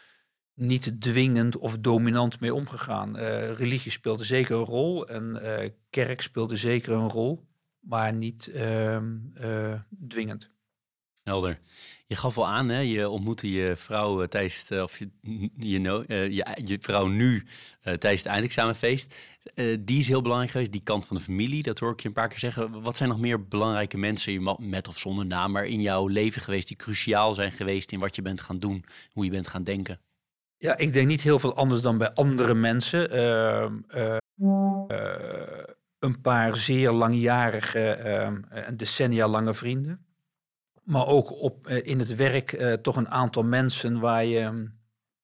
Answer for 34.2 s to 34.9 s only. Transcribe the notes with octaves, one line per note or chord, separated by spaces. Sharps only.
G3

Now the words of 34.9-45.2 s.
Een paar zeer langjarige ehm, decennia lange vrienden. Maar ook op, eh, in het werk uh, toch een aantal mensen waar je ehm,